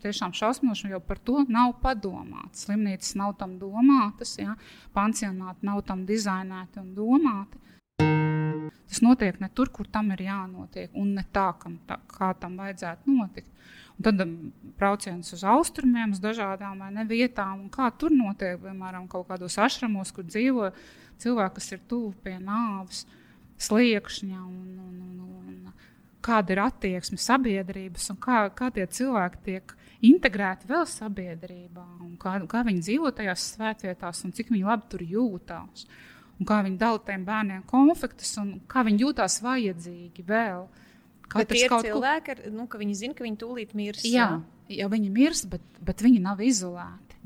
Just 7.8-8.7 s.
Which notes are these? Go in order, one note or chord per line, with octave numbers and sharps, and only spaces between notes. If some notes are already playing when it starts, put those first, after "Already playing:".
D#3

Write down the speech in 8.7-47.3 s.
Tas notiek ne tur, kur tam ir jānotiek, un ne tā, kam, tā kā tam vajadzētu notikt. Un tad um, brauciens uz austrumiem, uz dažādām ne, vietām, kā tur notiek, piemēram, kaut kādos ašramos, kur dzīvo cilvēki, kas ir tuvu pie nāves sliekšņa. Un, un, un, un, kāda ir attieksme sabiedrības un kā, kā tie cilvēki tiek integrēti vēl sabiedrībā, kā, kā viņi dzīvo tajās svētvietās, un cik viņi labi tur jūtās. Un kā viņi dala tiem bērniem konfliktus, un kā viņi jūtās vajadzīgi vēl. Katrs ir cilvēki, ar, nu, ka viņi zina, ka viņi tūlīt mirs. Jā, jā viņi mirs, bet, bet viņi nav izolēti.